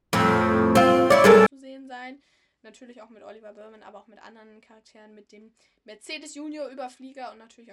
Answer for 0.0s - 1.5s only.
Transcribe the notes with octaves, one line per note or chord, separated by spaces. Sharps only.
F2 A2 C4
C4 F4
E4 C#5 D5
G#3 A4 A#4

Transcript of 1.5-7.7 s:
zu sehen sein. Natürlich auch mit Oliver Berman, aber auch mit anderen Charakteren, mit dem Mercedes Junior Überflieger und natürlich